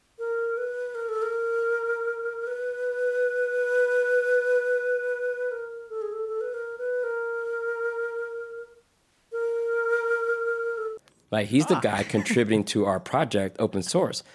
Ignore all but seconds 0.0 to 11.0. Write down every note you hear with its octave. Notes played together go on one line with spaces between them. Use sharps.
A#4
B4
A#4
A4
A#4
B4
A#4
A4
G#4
A4
A4
B4
A#4
B4
A#4
A#4
A4